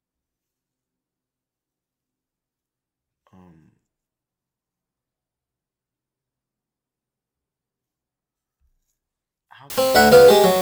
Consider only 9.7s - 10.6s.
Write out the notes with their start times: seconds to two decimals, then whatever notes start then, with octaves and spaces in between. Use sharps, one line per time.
9.78 C4
9.95 D2 D3 E5 F#5 B5
10.12 C#2 B3 F5
10.28 G#3 G4
10.44 F#3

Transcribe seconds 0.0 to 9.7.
um, how